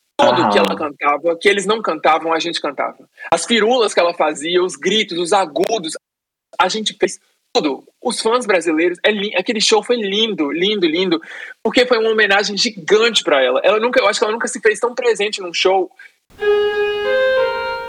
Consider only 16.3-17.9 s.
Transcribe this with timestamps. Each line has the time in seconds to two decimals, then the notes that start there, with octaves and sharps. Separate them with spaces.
16.39 G#4
16.71 G#4
17.04 C5
17.37 A#4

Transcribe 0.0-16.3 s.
Tudo que ela cantava, que eles não cantavam, a gente cantava. As firulas que ela fazia, os gritos, os agudos, a gente fez tudo. Os fãs brasileiros, é aquele show foi lindo, lindo, lindo, porque foi uma homenagem gigante para ela. Ela nunca, eu acho que ela nunca se fez tão presente num show